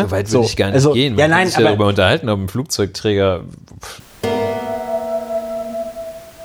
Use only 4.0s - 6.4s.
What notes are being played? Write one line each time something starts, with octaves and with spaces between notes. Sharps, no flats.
A#3 B3 E5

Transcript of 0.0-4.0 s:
So weit würde so. ich gar nicht also, gehen. Man ja, nein, kann sich ja darüber unterhalten, ob ein Flugzeugträger,